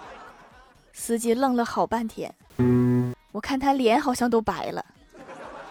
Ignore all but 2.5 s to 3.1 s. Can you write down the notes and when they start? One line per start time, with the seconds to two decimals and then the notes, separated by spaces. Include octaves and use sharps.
2.59 B2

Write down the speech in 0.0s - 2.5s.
司机愣了好半天，